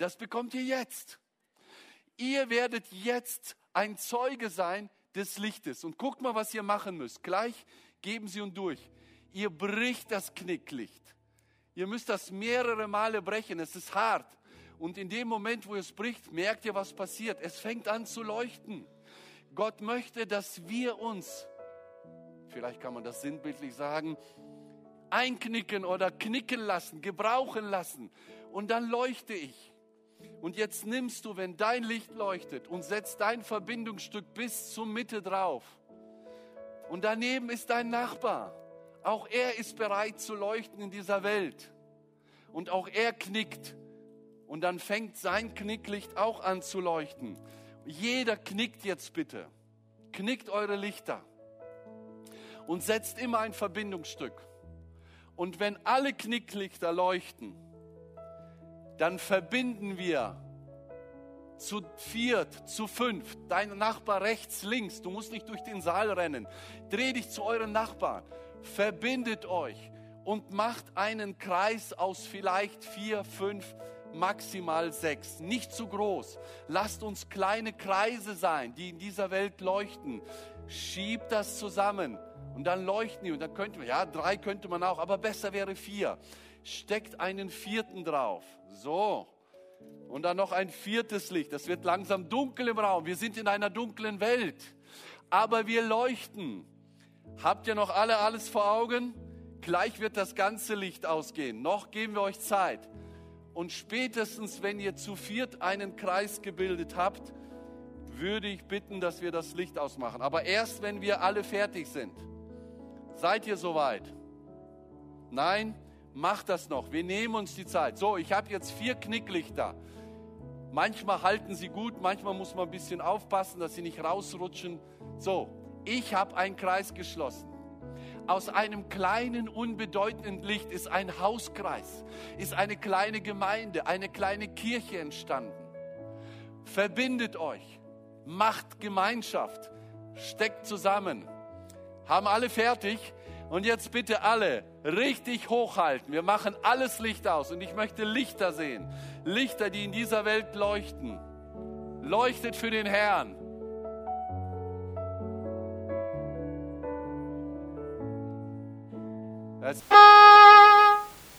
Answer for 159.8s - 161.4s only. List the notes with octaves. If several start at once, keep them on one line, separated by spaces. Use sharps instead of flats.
G#4